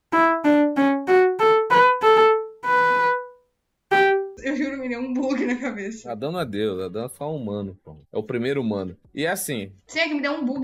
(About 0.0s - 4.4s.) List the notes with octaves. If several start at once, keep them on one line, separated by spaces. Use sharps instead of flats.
E4
D4
C#4
F#4
A4
B4
A4
B4
G4